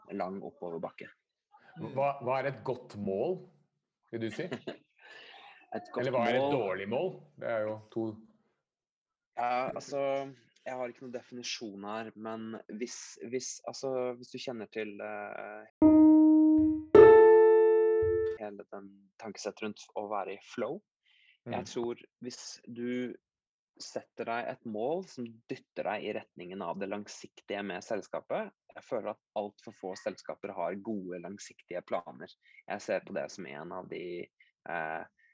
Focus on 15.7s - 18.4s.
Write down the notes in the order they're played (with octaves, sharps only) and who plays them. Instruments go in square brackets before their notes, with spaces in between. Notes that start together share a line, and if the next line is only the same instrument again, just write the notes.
[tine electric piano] D#4
[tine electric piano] F4 [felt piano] A4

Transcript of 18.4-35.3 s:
hele den tankesettet rundt å være i flow Jeg mm. tror hvis du setter deg et mål som dytter deg i retningen av det langsiktige med selskapet. Jeg føler at altfor få selskaper har gode, langsiktige planer. Jeg ser på det som en av de eh,